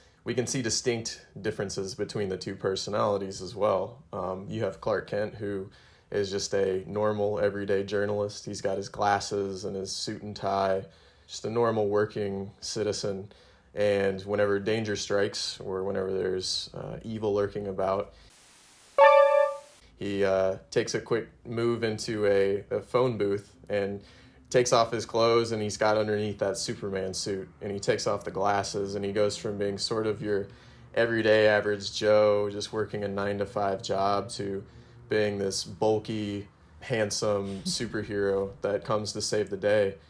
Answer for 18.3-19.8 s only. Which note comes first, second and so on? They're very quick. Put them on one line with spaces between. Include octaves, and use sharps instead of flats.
C#5 A5 D5 D6